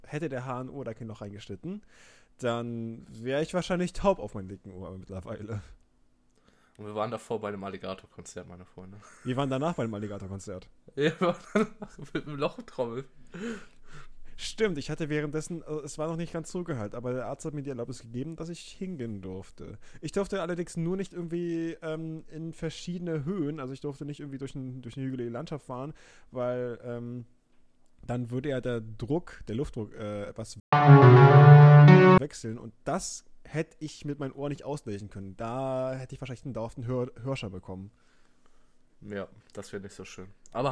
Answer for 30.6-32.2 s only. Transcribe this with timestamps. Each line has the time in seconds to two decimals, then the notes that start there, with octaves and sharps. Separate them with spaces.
30.72 D3
30.87 C#3
31.02 B2
31.16 C#3
31.30 D3
31.88 F#3